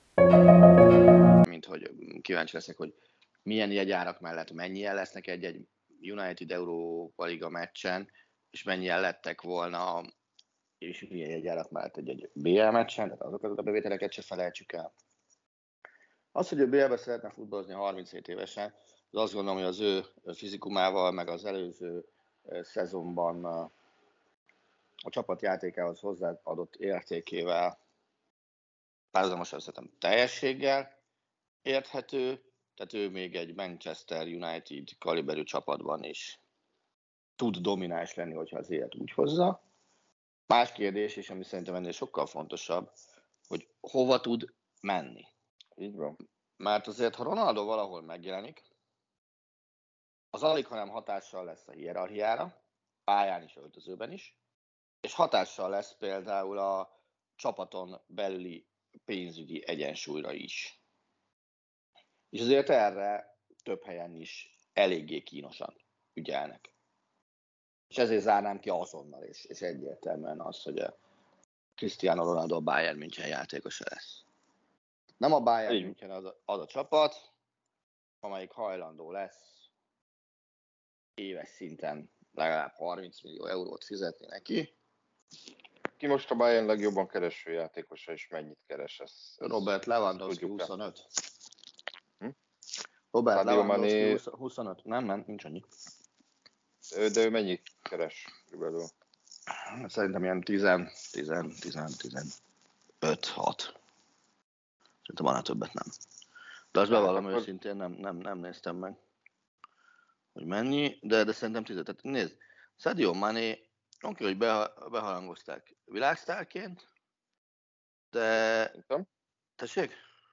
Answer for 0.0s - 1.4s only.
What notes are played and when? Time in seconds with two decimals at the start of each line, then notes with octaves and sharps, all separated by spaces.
0.18 F2 C#5
0.33 F3 D#5
0.48 F3 D#5
0.63 F2 D#5
0.78 A#2 C#5
0.93 F3
1.08 F3 D#5
1.23 A#2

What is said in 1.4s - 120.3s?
mint hogy kíváncsi leszek, hogy milyen jegyárak mellett mennyien lesznek egy-egy United Európa Liga meccsen, és mennyien lettek volna, és milyen jegyárak mellett egy-egy BL meccsen, tehát azokat a bevételeket se felejtsük el. Az, hogy a BL-be szeretne futballozni 37 évesen, az azt gondolom, hogy az ő fizikumával, meg az előző szezonban a csapatjátékához hozzáadott értékével párhuzamosan szerintem teljességgel érthető, tehát ő még egy Manchester United kaliberű csapatban is tud domináns lenni, hogyha az élet úgy hozza. Más kérdés, és ami szerintem ennél sokkal fontosabb, hogy hova tud menni. Így van. Mert azért, ha Ronaldo valahol megjelenik, az alig, hanem hatással lesz a hierarchiára, pályán is, öltözőben is, és hatással lesz például a csapaton belüli pénzügyi egyensúlyra is. És azért erre több helyen is eléggé kínosan ügyelnek. És ezért zárnám ki azonnal, és, és egyértelműen az, hogy a Cristiano Ronaldo a Bayern München játékosa lesz. Nem a Bayern München az a, az a csapat, amelyik hajlandó lesz éves szinten legalább 30 millió eurót fizetni neki. Ki most a Bayern legjobban kereső játékosa, és mennyit keres? Ez, ez Robert Lewandowski 25. Hm? Robert Sadio Lewandowski Mané- 20 25. Nem, nem, nincs annyi. De ő mennyit keres körülbelül? Szerintem ilyen 10, 10, 10, 15, 6. Szerintem annál többet nem. De azt bevallom akkor- őszintén, nem, nem, nem néztem meg, hogy mennyi, de, de szerintem 10. Tehát nézd, Sadio Mané, oké, hogy beha, beharangozták világsztárként, de... Szerintem. Tessék?